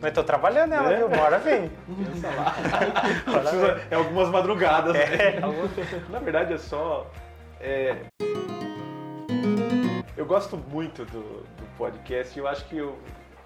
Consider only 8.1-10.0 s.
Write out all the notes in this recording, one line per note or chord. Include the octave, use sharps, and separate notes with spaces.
C#3 F3 G#4
F#4
F4
D#4
C#3 F3
A#2 F3 B3
G#3
A#3
B3
A#2 F#3 F4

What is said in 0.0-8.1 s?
Mas tô trabalhando nela, Né? viu? Hora vem. Pensa lá. Precisa- é algumas madrugadas. É, né? Na verdade é só. é,